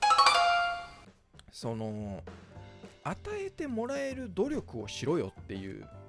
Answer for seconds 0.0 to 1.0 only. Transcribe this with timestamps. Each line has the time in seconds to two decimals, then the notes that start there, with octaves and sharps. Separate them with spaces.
0.02 G#5
0.10 E6
0.18 C#6
0.26 D6
0.34 F5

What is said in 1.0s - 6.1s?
その与えてもらえる努力をしろよっていう